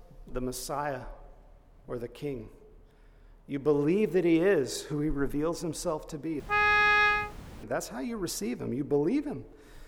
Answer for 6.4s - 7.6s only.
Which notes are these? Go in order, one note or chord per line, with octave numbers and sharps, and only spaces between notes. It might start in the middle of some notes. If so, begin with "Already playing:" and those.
G#4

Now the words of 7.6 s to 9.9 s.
That's how you receive Him. You believe Him.